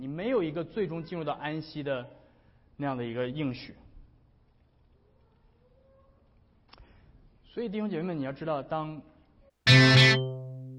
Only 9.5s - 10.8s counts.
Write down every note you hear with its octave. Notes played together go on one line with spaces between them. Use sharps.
C3 A3
A3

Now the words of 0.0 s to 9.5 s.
你没有一个最终进入到安息的那样的一个应许。”所以，弟兄姐妹们，你要知道，当